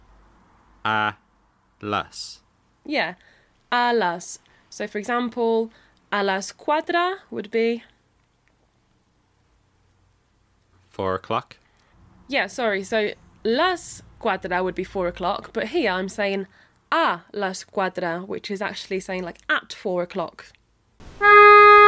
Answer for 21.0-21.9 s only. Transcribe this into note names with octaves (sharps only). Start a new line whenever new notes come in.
G#4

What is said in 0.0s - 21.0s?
A las. Yeah, a las. So, for example, a las cuatro would be. Four o'clock. Yeah, sorry. So, las cuatro would be four o'clock, but here I'm saying a las cuatro, which is actually saying like at four o'clock.